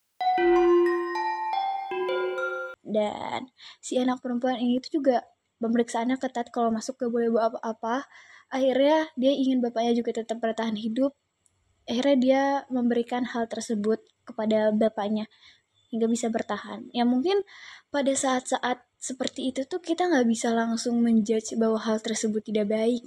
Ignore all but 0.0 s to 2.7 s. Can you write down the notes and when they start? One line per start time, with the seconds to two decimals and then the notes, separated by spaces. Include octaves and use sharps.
0.21 F#5
0.38 F4
0.56 C6
0.86 A#6
1.15 A5
1.53 G5
1.91 F#4
2.09 C5
2.38 F6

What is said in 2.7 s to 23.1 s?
Dan si anak perempuan ini tuh juga pemeriksaannya ketat kalau masuk ke boleh bawa apa-apa. Akhirnya dia ingin bapaknya juga tetap bertahan hidup. Akhirnya dia memberikan hal tersebut kepada bapaknya hingga bisa bertahan. Ya mungkin pada saat-saat seperti itu tuh kita nggak bisa langsung menjudge bahwa hal tersebut tidak baik.